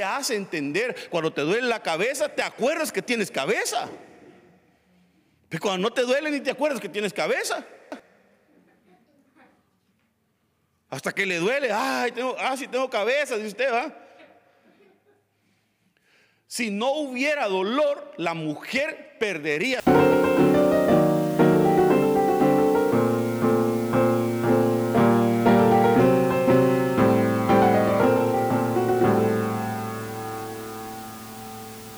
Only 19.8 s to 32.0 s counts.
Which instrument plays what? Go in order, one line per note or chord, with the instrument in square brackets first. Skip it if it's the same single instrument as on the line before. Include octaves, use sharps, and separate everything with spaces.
[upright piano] D3 F#3 C4 F#5
A#4
C5
A#4
C5
D3 F#3 C4 C5
D5
D#5
D#3 F#3 A#3 D5
D#3 F#3 A#3 A#4
A4
G4
F#4
D3 G3 C4 C5
A4
G4
F#4
D3 G3 C4 G4
A4
A#4
A#2 A3 C4
A#2 A3 C4
A#2 A3 C4 C5
A#2 A3 C4
A#2 G3 A#3
A#2 G3 A#3 A#4
A4
G4
A#4
C3 F#3 C4
C5
C3 F#3 C4
A2 G3 C4
A2 G3 C4 G5
F#5
D#5
D5
A#2 A3 C4 A#4
A4
G4
A#2 A3 C4 A4
F#4
F#4
A2 G3 C4 F#4
A4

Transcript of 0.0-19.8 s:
hace entender. Cuando te duele la cabeza, te acuerdas que tienes cabeza. Pero cuando no te duele ni te acuerdas que tienes cabeza. Hasta que le duele, ay, tengo, ah, sí tengo cabeza, dice usted, ¿va? Si no hubiera dolor, la mujer perdería